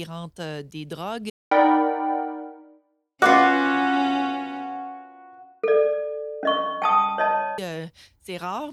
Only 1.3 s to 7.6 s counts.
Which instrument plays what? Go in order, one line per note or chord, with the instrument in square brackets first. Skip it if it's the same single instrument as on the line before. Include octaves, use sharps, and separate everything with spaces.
[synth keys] D#4 A#4 D5 F#5 G5 B5
[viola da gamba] C#4 [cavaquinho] F4 C#5 D6 [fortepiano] F#4 B4 [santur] F#5
[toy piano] A4 D5
C#4 D#5 C#6
G5 A5 D#6
C#5 D#5 A5